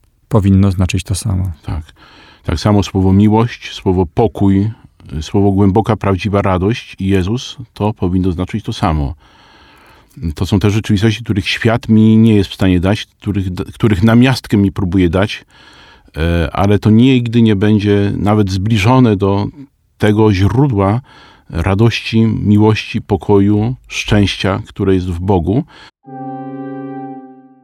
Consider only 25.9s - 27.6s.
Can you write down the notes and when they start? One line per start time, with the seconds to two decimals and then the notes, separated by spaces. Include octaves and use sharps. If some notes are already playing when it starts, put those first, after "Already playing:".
26.06 C#3 C4 G4 G5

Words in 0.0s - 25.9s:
powinno znaczyć to samo. Tak. Tak samo słowo miłość, słowo pokój, słowo głęboka, prawdziwa radość i Jezus, to powinno znaczyć to samo. To są te rzeczywistości, których świat mi nie jest w stanie dać, których, których namiastkę mi próbuje dać, e, ale to nigdy nie będzie nawet zbliżone do tego źródła radości, miłości, pokoju, szczęścia, które jest w Bogu